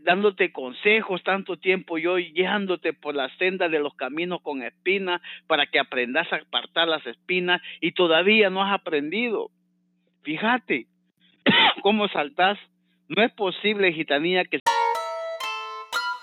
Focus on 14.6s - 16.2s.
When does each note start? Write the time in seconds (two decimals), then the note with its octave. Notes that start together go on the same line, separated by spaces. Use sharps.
14.66 A#4 C#5 A5 B5
14.95 E5
15.40 A4 C6
15.93 B5 D#6 F6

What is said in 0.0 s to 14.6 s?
dándote consejos, tanto tiempo yo guiándote por la senda de los caminos con espinas para que aprendas a apartar las espinas y todavía no has aprendido. Fíjate, ¿Cómo saltas? No es posible, gitanía, que